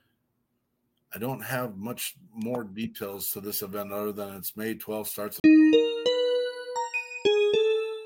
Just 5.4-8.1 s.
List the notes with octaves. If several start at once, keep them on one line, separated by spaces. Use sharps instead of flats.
D#4
A#4
B4
A#5
D#7
G#4
A4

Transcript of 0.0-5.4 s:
I don't have much more details to this event other than it's May 12th, starts